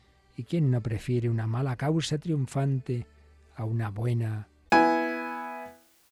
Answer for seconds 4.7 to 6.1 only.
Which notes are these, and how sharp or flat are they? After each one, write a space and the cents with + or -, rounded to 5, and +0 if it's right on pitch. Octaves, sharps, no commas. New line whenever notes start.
B3 +0 E4 +0 G#5 +0